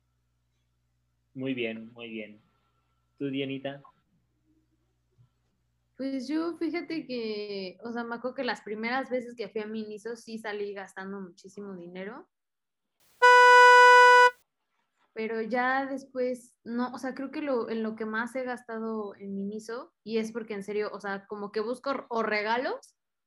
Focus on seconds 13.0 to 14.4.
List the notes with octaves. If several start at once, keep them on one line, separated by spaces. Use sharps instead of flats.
B4